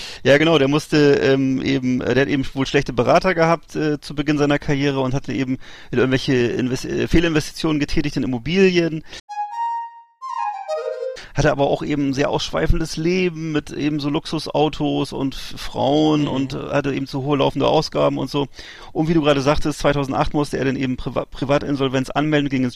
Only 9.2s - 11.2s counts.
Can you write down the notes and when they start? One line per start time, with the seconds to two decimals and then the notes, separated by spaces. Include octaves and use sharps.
9.29 G#5
9.51 A#5
10.22 C6
10.30 A#5
10.39 G#5
10.53 G5
10.68 D#5
10.77 A#4
10.82 C5
10.91 A#4
10.97 C5